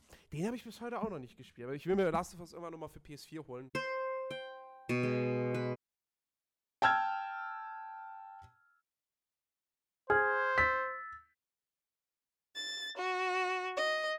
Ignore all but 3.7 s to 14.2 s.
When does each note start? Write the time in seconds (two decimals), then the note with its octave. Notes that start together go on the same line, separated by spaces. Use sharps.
3.75 C5
4.31 G5
4.89 B2
5.03 G#3
5.54 B4
6.82 G5 A5 E6 F6 G#6
10.10 G#4 C5 F6 G#6
10.58 E6 A6 B6
12.56 A6
12.97 F#4
13.77 D#5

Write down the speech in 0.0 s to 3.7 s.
Den habe ich bis heute auch noch nicht gespielt. Aber ich will mir Last of Us immer noch mal für PS4 holen.